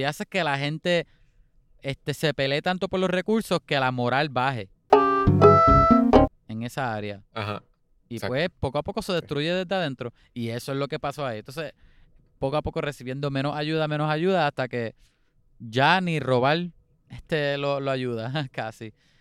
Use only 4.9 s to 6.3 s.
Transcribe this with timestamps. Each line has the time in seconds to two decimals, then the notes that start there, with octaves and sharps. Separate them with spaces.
4.93 C#3 G4 G#4 A5
5.27 G2 D3 F#3
5.42 G#4 B4 E5
5.67 G1 C2 C#3
5.90 A#3 C4
6.13 D1 D#3 C4 C#4